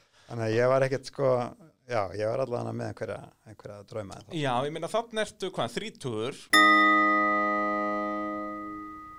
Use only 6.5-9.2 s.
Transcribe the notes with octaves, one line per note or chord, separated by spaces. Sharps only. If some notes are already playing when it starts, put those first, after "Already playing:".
G#2 D#6 A#6 B6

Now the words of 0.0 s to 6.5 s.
Þannig að ég var ekkert sko já, ég var allavega með einhverja, einhverja drauma Já, ég meina þarna ertu hvað, þrítugur?